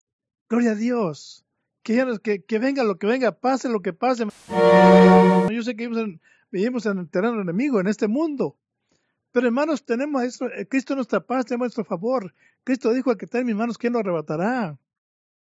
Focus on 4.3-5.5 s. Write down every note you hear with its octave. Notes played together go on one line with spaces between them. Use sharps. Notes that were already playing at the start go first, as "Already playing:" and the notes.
F3 F#3 F#4 A#4 D5